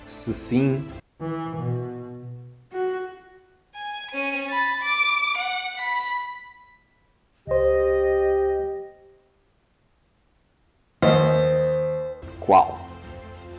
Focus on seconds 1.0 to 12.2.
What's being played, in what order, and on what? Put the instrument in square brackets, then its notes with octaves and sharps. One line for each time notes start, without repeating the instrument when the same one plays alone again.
[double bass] E3
B2
[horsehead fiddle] F#4
[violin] G#5
C#4 D#7
B5 A6
D6
F#5
B5 B6
[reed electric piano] C#2 C5 [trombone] G4 [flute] D#5
[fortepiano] D#2 D#5 [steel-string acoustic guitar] C5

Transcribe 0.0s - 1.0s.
Se sim,